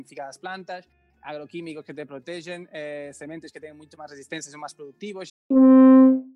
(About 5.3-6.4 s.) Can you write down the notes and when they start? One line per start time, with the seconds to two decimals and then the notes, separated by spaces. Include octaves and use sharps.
5.52 C4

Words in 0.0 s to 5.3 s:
ficar as plantas, agroquímicos que te protegem, eh, sementes que têm muito mais resistência, são mais produtivos